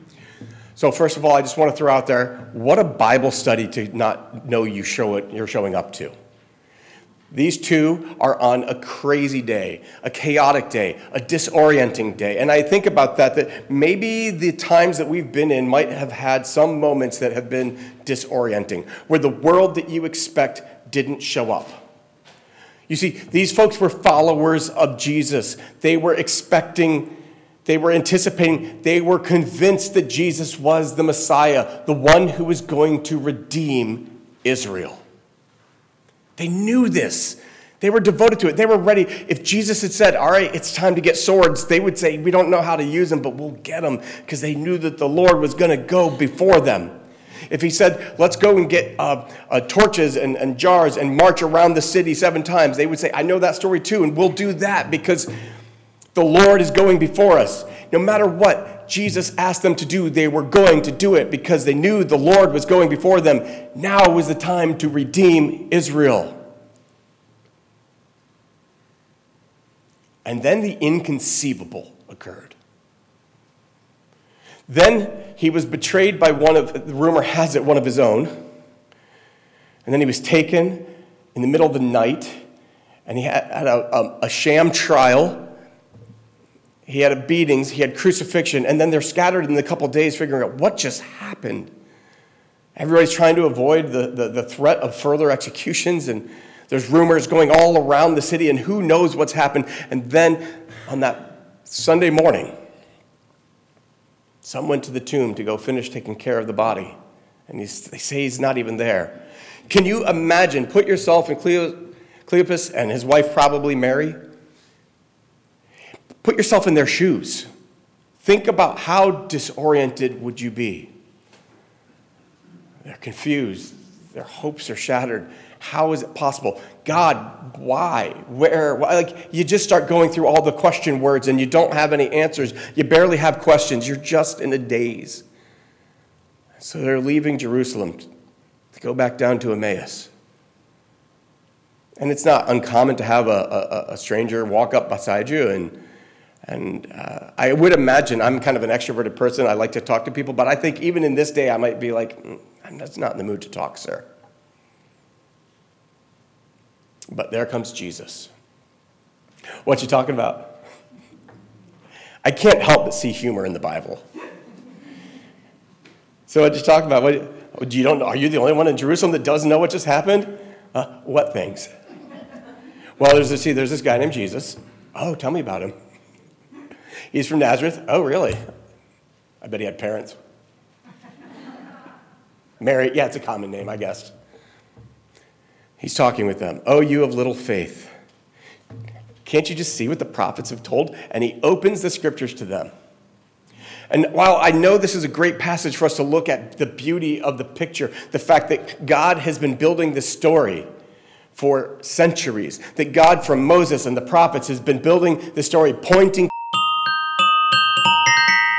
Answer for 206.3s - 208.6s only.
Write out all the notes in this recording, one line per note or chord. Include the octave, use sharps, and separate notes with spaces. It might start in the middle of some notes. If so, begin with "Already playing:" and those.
Already playing: A#5
D#6 F7 G7
G6
D#6 E7 F#7
G6 F7 G7
F7
A#5 E7 F#7
A#6 C7
G6
B6 C#7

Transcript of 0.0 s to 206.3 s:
So first of all, I just want to throw out there, what a Bible study to not know you show it, you're showing up to. These two are on a crazy day, a chaotic day, a disorienting day. And I think about that, that maybe the times that we've been in might have had some moments that have been disorienting, where the world that you expect didn't show up. You see, these folks were followers of Jesus. They were expecting they were anticipating, they were convinced that Jesus was the Messiah, the one who was going to redeem Israel. They knew this. They were devoted to it. They were ready. If Jesus had said, All right, it's time to get swords, they would say, We don't know how to use them, but we'll get them because they knew that the Lord was going to go before them. If he said, Let's go and get uh, uh, torches and, and jars and march around the city seven times, they would say, I know that story too, and we'll do that because the Lord is going before us. No matter what Jesus asked them to do, they were going to do it because they knew the Lord was going before them. Now was the time to redeem Israel. And then the inconceivable occurred. Then he was betrayed by one of, the rumor has it, one of his own. And then he was taken in the middle of the night, and he had, a, a, a sham trial. He had beatings, he had crucifixion, and then they're scattered in a couple days figuring out what just happened. Everybody's trying to avoid the, the, the threat of further executions, and there's rumors going all around the city, and who knows what's happened. And then on that Sunday morning, some went to the tomb to go finish taking care of the body, and they say he's not even there. Can you imagine? Put yourself in Cleopas and his wife, probably Mary. Put yourself in their shoes. Think about how disoriented would you be? They're confused. Their hopes are shattered. How is it possible? God, why? Where? Why? Like, you just start going through all the question words and you don't have any answers. You barely have questions. You're just in a daze. So they're leaving Jerusalem to go back down to Emmaus. And it's not uncommon to have a, a, a stranger walk up beside you. And, and uh, I would imagine I'm kind of an extroverted person. I like to talk to people. But I think even in this day, I might be like, mm, I'm just not in the mood to talk, sir. But there comes Jesus. What you talking about? I can't help but see humor in the Bible. So what you talking about? What, you don't, are you the only one in Jerusalem that doesn't know what just happened? Uh, what things? Well, there's this, see, there's this guy named Jesus. Oh, tell me about him. He's from Nazareth. Oh, really? I bet he had parents. Mary, yeah, it's a common name, I guess. He's talking with them. Oh, you of little faith. Can't you just see what the prophets have told? And he opens the scriptures to them. And while I know this is a great passage for us to look at the beauty of the picture, the fact that God has been building this story for centuries, that God from Moses and the prophets has been building the story pointing